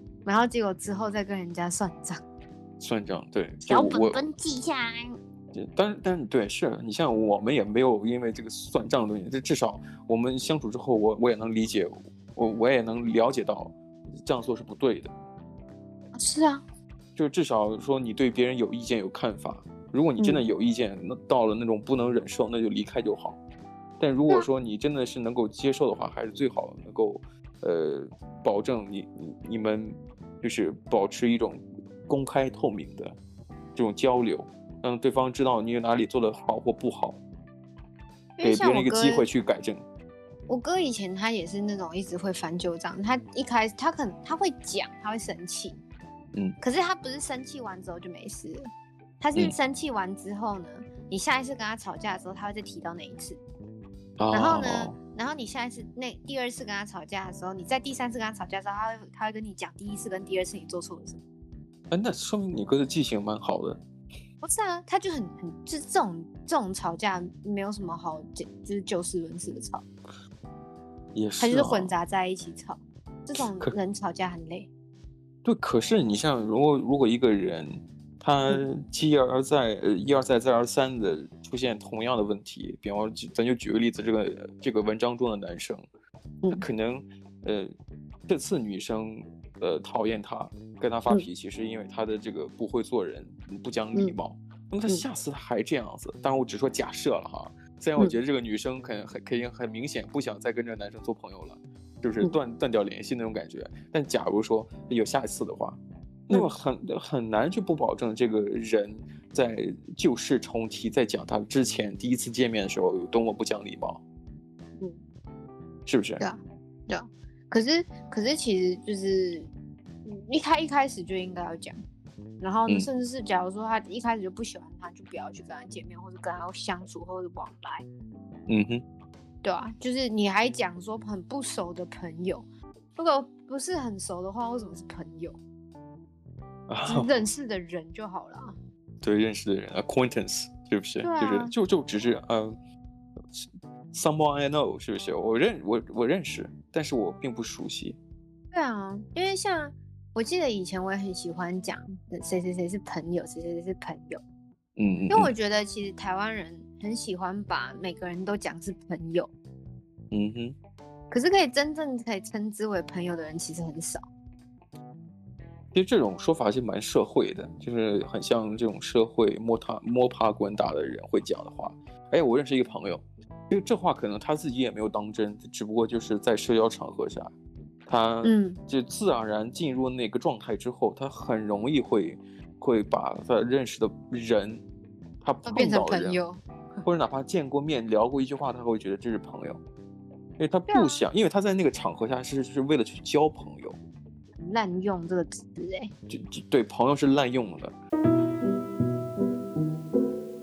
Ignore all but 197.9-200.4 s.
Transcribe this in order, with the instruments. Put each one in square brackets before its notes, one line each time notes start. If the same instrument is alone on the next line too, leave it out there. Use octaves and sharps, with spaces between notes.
[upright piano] D#4
[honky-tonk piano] B2 [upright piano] E4
[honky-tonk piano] G3 B3
B2
G3 B3
D#3
A3 C4 F#4 B4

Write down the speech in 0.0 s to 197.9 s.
然后结果之后再跟人家算账，算账，对，小本本记下来。但但对，是你像我们也没有因为这个算账的东西，这至少我们相处之后，我我也能理解，我我也能了解到这样做是不对的。是啊，就至少说你对别人有意见有看法。如果你真的有意见，那到了那种不能忍受，那就离开就好。但如果说你真的是能够接受的话，还是最好能够，呃，保证你你你们就是保持一种公开透明的这种交流，让对方知道你有哪里做的好或不好，给别人一个机会去改正。我哥以前他也是那种一直会翻旧账，他一开始他可能他会讲，他会生气，嗯，可是他不是生气完之后就没事了。他是生气完之后呢，嗯、你下一次跟他吵架的时候，他会再提到那一次。哦、然后呢，然后你下一次那第二次跟他吵架的时候，你在第三次跟他吵架的时候，他会他会跟你讲第一次跟第二次你做错了什么。哎、啊，那说明你哥的记性蛮好的。不是啊，他就很很就是这种这种吵架没有什么好就就是就事论事的吵。也是、啊。他就是混杂在一起吵，这种人吵架很累。对，可是你像如果如果一个人。他一而再，呃，一而再，再而三的出现同样的问题。比方，咱就举个例子，这个这个文章中的男生，他可能，呃，这次女生，呃，讨厌他，跟他发脾气，是因为他的这个不会做人，不讲礼貌。那么他下次他还这样子，当然我只说假设了哈。虽然我觉得这个女生可能很肯定很明显不想再跟这个男生做朋友了，就是断断掉联系那种感觉。但假如说有下一次的话。那么很很难去不保证这个人在旧事重提，在讲他之前第一次见面的时候有多么不讲礼貌，嗯，是不是？对啊，对啊。可是可是其实就是一开一开始就应该要讲，然后甚至是假如说他一开始就不喜欢他，就不要去跟他见面，或者跟他相处，或者往来。嗯哼，对啊，就是你还讲说很不熟的朋友，如果不是很熟的话，为什么是朋友？认识的人就好了。对，认识的人，acquaintance，是不是？啊、就是就就只是嗯，someone I know，是不是？我认我我认识，但是我并不熟悉。对啊，因为像我记得以前我也很喜欢讲谁谁谁是朋友，谁谁谁是朋友。嗯，因为我觉得其实台湾人很喜欢把每个人都讲是朋友。嗯哼。可是可以真正可以称之为朋友的人其实很少。其实这种说法是蛮社会的，就是很像这种社会摸他摸爬滚打的人会讲的话。哎，我认识一个朋友，因为这话可能他自己也没有当真，只不过就是在社交场合下，他嗯，就自然而然进入那个状态之后，他很容易会会把他认识的人，他碰到的人，或者哪怕见过面聊过一句话，他会觉得这是朋友，因为他不想，因为他在那个场合下是是为了去交朋友。滥用这个词哎，就就对，朋友是滥用的。